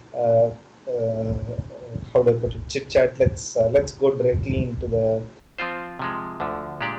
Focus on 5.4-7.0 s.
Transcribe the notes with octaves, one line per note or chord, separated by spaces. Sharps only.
F3 C4 F4 C5
C3 F3 G#3
D2 D3 F3
A#2 G#3 D4 G4 D5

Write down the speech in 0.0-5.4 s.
uh, uh, how do I put it? chit chat let's let's go directly into the